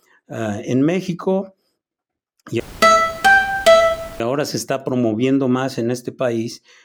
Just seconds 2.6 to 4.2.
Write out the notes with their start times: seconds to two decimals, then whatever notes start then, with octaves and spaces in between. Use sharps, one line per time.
2.82 E5
3.24 G5
3.66 E5